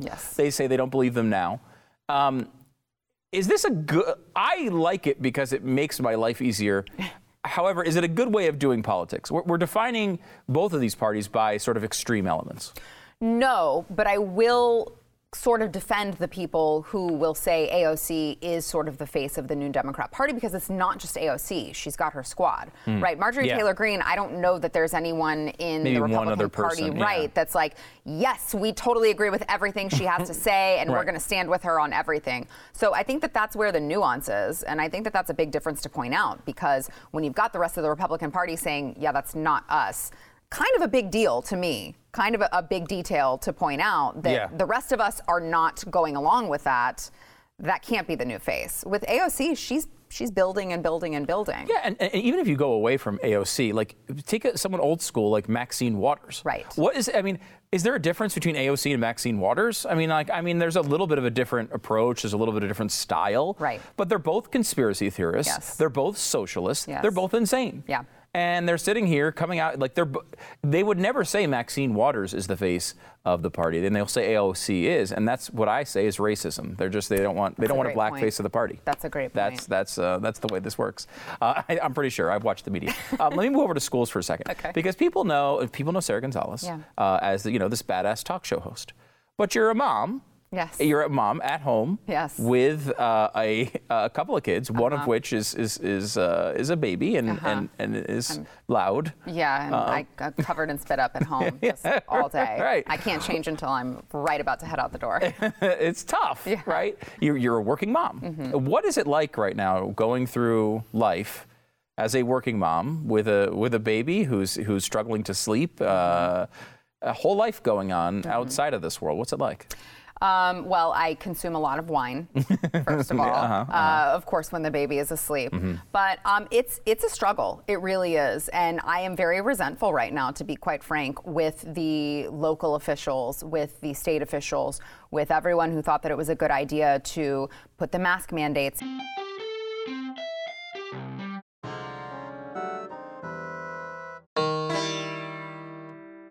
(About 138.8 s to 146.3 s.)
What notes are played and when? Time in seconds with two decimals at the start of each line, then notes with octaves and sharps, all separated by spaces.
138.82 C4
138.99 G5
139.17 G4
139.40 A4
139.87 C4
140.18 E5
140.48 F5
140.75 G4
140.92 C2
141.19 G3
141.63 C2 D3 F3 G#3 A#5 C6
142.11 C#4
142.55 F#3 G3 A3 F#5 E6
142.90 C4 D#4 C5 A#5
143.23 E2 G3 B4 E5 B5
144.37 D#3
144.69 G3 E4